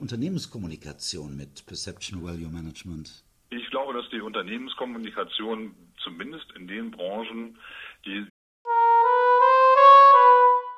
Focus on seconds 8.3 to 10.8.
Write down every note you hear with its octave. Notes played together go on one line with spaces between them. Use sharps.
A#4
B4
C5
C#5
B4